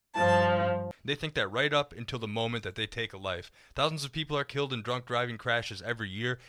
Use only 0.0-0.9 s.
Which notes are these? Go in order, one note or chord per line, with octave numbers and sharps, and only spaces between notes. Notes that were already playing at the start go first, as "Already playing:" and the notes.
G2 F3 A5